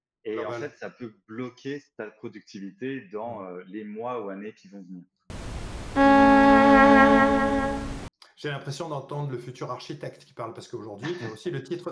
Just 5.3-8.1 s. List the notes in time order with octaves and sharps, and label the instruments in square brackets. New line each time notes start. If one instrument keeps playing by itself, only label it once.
[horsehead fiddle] A3 C#4